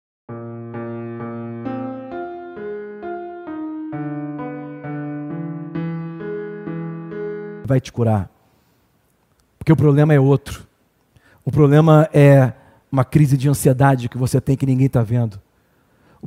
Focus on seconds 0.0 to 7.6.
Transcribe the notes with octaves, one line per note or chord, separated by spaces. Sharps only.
A#2
A#2
A#2
C4
F4
G#3
F4
D#4
D3
B3
D3
E3
E3
G#3
E3
G#3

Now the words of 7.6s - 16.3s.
vai te curar. Porque o problema é outro. O problema é uma crise de ansiedade que você tem que ninguém está vendo. O